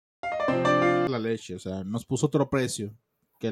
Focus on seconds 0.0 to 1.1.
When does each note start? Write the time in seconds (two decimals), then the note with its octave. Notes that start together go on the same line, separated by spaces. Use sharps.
0.23 F5
0.32 D#5
0.40 D5
0.48 C3 F3 C4 C5
0.65 D4 D5
0.82 F4 F5